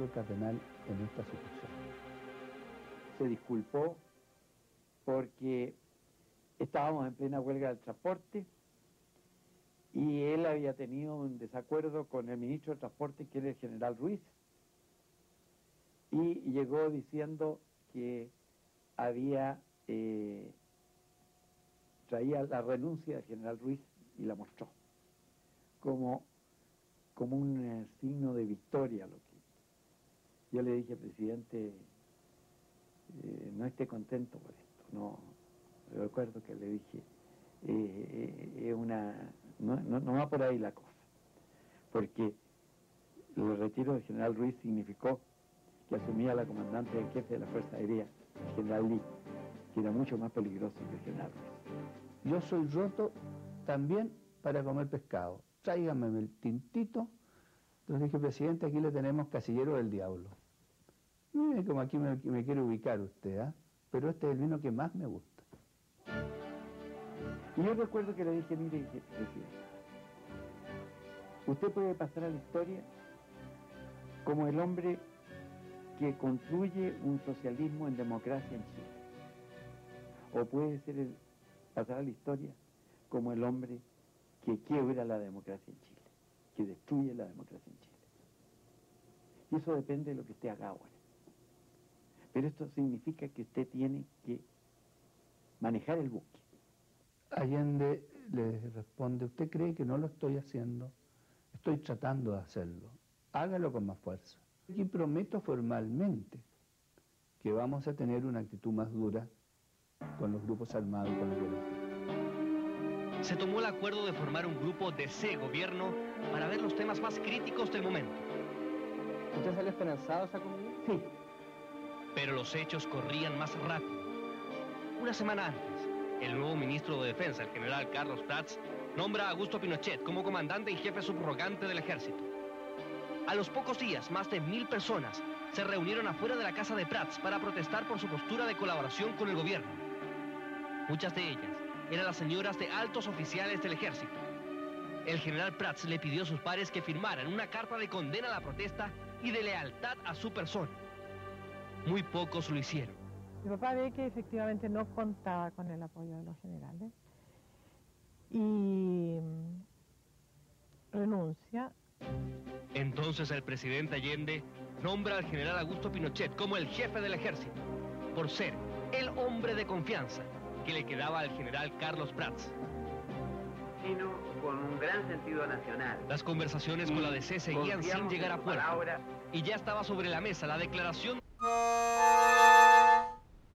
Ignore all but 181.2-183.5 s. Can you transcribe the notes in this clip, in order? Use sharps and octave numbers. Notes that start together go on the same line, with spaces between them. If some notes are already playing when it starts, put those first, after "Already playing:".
A#3 D#6
B4 A5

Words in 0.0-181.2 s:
el cardenal en esta situación. Se disculpó porque estábamos en plena huelga del transporte y él había tenido un desacuerdo con el ministro del Transporte, que era el general Ruiz. Y llegó diciendo que había eh, traía la renuncia del general Ruiz y la mostró como, como un eh, signo de victoria. Lo que yo le dije, presidente, eh, no esté contento por esto. No, recuerdo que le dije, es una, no, no va por ahí la cosa, porque el retiro del general Ruiz significó que asumía la comandante en jefe de la Fuerza Aérea, general Lee, que era mucho más peligroso que el general. Yo soy roto también para comer pescado. Tráigame el tintito. Entonces dije, presidente, aquí le tenemos casillero del diablo. Mire como aquí me, quiere ubicar usted, ¿ah? Pero este es el vino que más me gusta. Y yo recuerdo que le dije, mire, presidente, usted puede pasar a la historia como el hombre que construye un socialismo en democracia en Chile. O puede ser el, pasar a la historia como el hombre que quiebra la democracia en Chile, que destruye la democracia en Chile. Y eso depende de lo que usted haga ahora. Pero esto significa que usted tiene que manejar el buque. Allende le responde, ¿usted cree que no lo estoy haciendo? Estoy tratando de hacerlo hágalo con más fuerza. Y prometo formalmente que vamos a tener una actitud más dura con los grupos armados y con los violentos. Se tomó el acuerdo de formar un grupo de C gobierno para ver los temas más críticos del momento. ¿Usted sale esperanzado esa comida? Sí. Pero los hechos corrían más rápido. Una semana antes, el nuevo ministro de Defensa, el general Carlos Prats, nombra a Augusto Pinochet como comandante y jefe subrogante del ejército. A los pocos días, más de mil personas se reunieron afuera de la casa de Prats para protestar por su postura de colaboración con el gobierno. Muchas de ellas eran las señoras de altos oficiales del ejército. El general Prats le pidió a sus pares que firmaran una carta de condena a la protesta y de lealtad a su persona. Muy pocos lo hicieron. Mi papá ve que efectivamente no contaba con el apoyo de los generales y mm, renuncia entonces el presidente Allende nombra al general Augusto Pinochet como el jefe del ejército, por ser el hombre de confianza que le quedaba al general Carlos Prats. Sino con un gran sentido nacional. Las conversaciones con la DC seguían sin llegar a puerto. Y ya estaba sobre la mesa la declaración